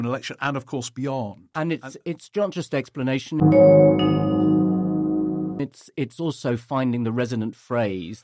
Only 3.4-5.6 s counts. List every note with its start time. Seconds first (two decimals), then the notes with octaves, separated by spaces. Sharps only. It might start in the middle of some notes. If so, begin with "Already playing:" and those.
Already playing: G#1 G#2 F#3
3.52 C#5
3.99 D#4